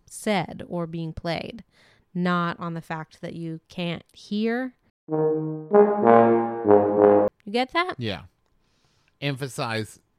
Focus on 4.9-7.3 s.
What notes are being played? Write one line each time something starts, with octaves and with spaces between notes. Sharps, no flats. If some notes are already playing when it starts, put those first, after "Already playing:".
D#3
G#3
A#2
G#2
G#2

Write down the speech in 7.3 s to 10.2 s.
You get that? Yeah. Emphasize